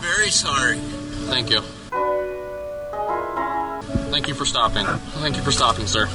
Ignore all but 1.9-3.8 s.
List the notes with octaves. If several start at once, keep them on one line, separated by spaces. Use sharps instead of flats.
D4 F#4 B4
G#4 D#5
A#3 E4 F4
C#4 E4 F5 A#5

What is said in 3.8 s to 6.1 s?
Thank you for stopping. Thank you for stopping, sir.